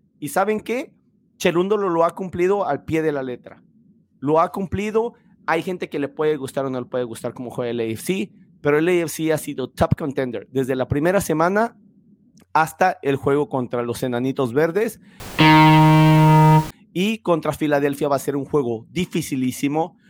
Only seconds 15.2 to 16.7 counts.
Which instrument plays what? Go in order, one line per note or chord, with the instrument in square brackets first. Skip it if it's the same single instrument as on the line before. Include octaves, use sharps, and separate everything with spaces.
[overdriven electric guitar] D#3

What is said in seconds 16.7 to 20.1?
y contra Filadelfia va a ser un juego dificilísimo.